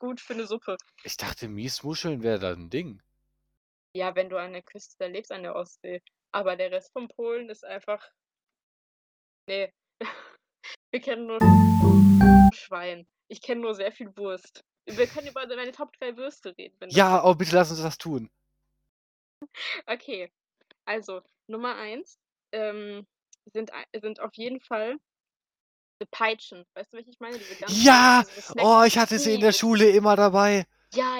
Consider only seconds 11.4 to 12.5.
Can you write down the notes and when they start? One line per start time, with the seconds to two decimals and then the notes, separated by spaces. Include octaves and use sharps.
11.41 G2 F3 A3 A5
11.81 G2 E3 G3
12.20 C2 B2 G3 G5